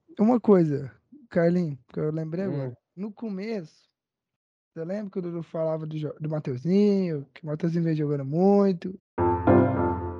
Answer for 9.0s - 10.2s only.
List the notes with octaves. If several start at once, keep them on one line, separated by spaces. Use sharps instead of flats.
F2
C3 G3 C4 F4
F2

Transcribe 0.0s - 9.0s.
Uma coisa, Carlinhos, que eu lembrei Hum. agora. No começo, você lembra que o Dudu falava do, do Mateuzinho, que o Mateuzinho veio jogando muito,